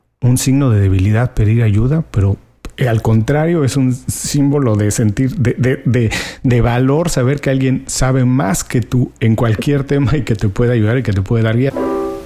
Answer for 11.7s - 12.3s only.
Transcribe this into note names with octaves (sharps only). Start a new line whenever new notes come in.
C4 E4 G4 C#5